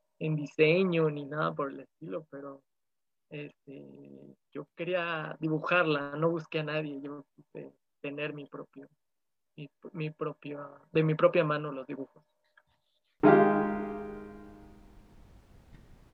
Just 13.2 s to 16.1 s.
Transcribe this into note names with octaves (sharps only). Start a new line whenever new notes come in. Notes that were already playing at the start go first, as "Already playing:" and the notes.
D#3 G#3 F4 G4